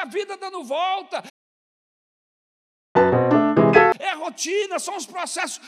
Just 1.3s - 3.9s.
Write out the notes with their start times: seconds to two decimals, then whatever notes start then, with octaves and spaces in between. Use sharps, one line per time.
2.95 F#2 B4 A5
3.12 B2 C4
3.31 A3 D4
3.56 C3 E3 G#3
3.73 F#4 A4 F5 G#6 B6 D#7